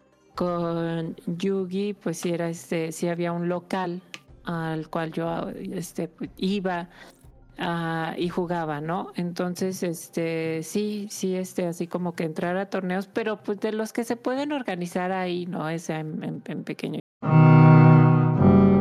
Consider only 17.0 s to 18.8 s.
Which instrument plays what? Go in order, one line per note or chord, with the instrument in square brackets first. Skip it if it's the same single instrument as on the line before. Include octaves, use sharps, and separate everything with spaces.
[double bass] B2 D#3
F#1 G3